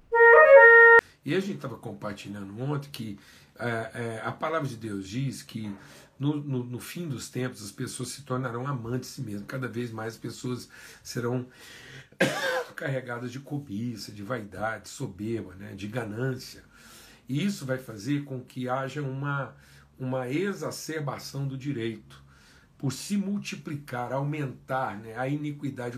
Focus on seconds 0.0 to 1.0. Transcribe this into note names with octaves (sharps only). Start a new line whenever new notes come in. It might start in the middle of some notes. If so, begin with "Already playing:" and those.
A#4
D#5
C#5
A#4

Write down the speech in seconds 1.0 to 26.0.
E a gente estava compartilhando ontem que é, é, a palavra de Deus diz que no, no, no, fim dos tempos as pessoas se tornarão amantes de si mesmas. Cada vez mais as pessoas serão carregadas de cobiça, de vaidade, soberba, né, de ganância. E isso vai fazer com que haja uma uma exacerbação do direito, por se multiplicar, aumentar né, a iniquidade.